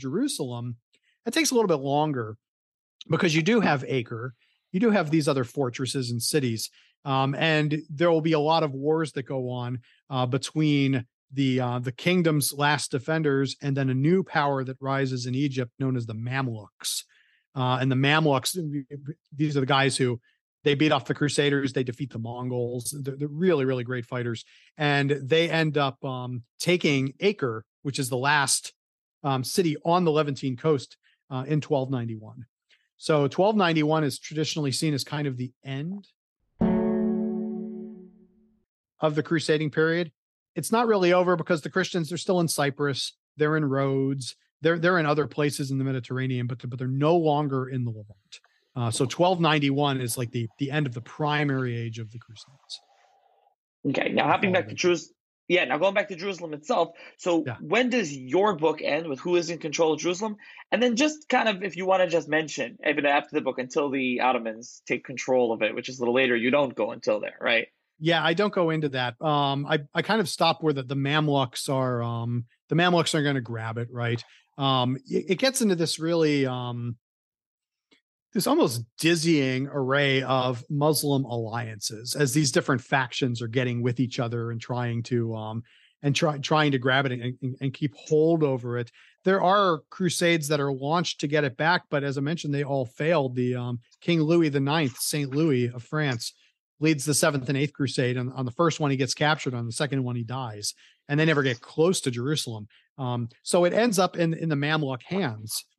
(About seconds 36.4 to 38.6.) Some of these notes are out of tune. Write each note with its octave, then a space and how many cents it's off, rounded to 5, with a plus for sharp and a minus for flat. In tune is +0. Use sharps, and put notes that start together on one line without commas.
F#3 -15 A3 -10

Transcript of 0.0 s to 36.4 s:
Jerusalem. It takes a little bit longer because you do have Acre, you do have these other fortresses and cities, um, and there will be a lot of wars that go on uh, between the uh, the kingdom's last defenders and then a new power that rises in Egypt known as the Mamluks. Uh, and the Mamluks, these are the guys who they beat off the Crusaders. They defeat the Mongols. They're, they're really, really great fighters. And they end up um, taking Acre, which is the last um, city on the Levantine coast uh, in 1291. So 1291 is traditionally seen as kind of the end